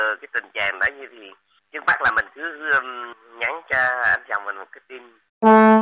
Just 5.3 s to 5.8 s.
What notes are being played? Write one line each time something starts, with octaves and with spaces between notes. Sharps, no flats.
A3